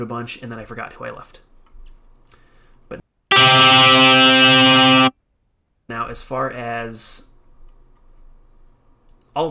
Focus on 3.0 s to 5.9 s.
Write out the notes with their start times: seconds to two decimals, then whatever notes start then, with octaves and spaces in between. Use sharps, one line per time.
3.32 C4 G4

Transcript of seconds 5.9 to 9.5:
now, as far as all